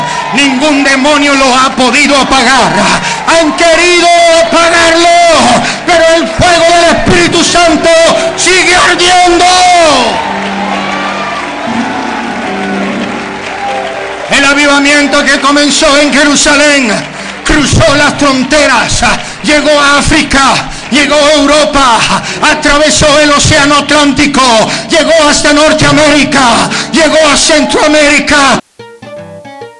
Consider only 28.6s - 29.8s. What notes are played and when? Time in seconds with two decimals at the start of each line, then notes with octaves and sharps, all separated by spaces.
28.79 A#4
29.02 C4 D4 D5
29.16 G2 E3
29.45 C#4
29.61 A#4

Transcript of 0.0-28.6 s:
ningún demonio lo ha podido apagar. Han querido apagarlo, pero el fuego del Espíritu Santo sigue ardiendo. El avivamiento que comenzó en Jerusalén cruzó las fronteras, llegó a África, llegó a Europa, atravesó el Océano Atlántico, llegó hasta Norteamérica, llegó a Centroamérica,